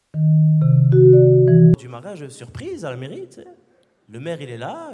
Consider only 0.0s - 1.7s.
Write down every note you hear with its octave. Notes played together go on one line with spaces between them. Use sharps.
D#3
C3
F#4
D5
E3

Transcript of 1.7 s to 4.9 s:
du mariage, surprise à la mairie, le maire il est là,